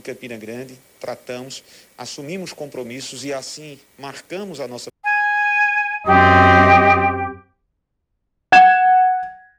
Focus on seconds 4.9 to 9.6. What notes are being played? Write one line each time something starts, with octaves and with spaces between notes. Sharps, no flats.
G#5
F#2 C4 G4 D#5
F#5 G#6 E7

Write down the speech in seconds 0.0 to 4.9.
Campina Grande, tratamos, assumimos compromissos e assim marcamos a nossa